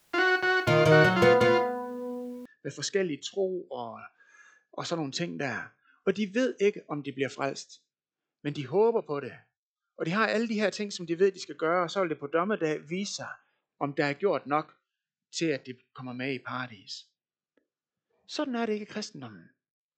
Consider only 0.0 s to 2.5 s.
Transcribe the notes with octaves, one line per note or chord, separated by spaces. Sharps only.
F4
F#4
F#4
D#3 F4
D#3
F#4
F#3
F4
B3
B3 F4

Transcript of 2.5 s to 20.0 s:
med forskellige tro og, og sådan nogle ting der. Og de ved ikke, om de bliver frelst. Men de håber på det. Og de har alle de her ting, som de ved, de skal gøre, og så vil det på dommedag vise sig, om der er gjort nok til, at det kommer med i paradis. Sådan er det ikke i kristendommen.